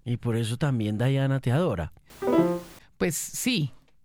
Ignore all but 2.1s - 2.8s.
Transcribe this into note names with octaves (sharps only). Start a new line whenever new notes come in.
G4
B3
E4
F3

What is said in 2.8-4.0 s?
Pues sí,